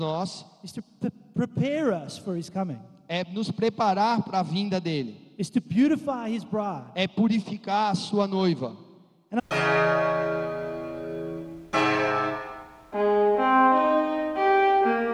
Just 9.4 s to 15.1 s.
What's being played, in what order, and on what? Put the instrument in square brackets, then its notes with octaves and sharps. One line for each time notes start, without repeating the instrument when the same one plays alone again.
[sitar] E2 C#3 D#5
G#2 C3 E5
[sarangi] G#3
C4
D#4
G4
A#3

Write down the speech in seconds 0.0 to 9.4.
nós is to p- prepare us for his coming. é nos preparar para a vinda dele, is to beautify his bride. é purificar a sua noiva. And